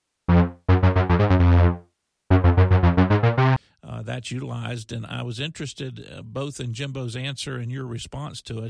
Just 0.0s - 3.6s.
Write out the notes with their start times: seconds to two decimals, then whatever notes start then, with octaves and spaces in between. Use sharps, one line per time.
0.28 F2
0.68 F#2
0.83 F#2
0.96 F#2
1.09 F2
1.19 G#2
1.30 F#2
1.39 F2
2.30 F#2
2.44 F2
2.57 F#2
2.71 F#2
2.83 F2
2.97 F#2
3.10 G#2
3.23 A#2
3.37 C3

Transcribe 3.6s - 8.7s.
uh, that's utilized. And I was interested uh, both in Jimbo's answer and your response to it.